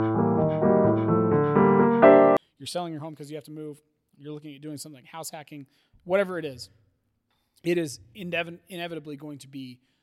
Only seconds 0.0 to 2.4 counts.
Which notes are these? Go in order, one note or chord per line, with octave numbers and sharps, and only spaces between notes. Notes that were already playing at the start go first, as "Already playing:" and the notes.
Already playing: A2
E3 G3 A#3
D#3
G3 A#3 D#4 F#4
A2
F3 A3
D3
G3 A#3
A#3
D4 G4 C5 E5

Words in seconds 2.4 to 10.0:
you're selling your home because you have to move, you're looking at doing something like house hacking, whatever it is, it is inevi- inevitably going to be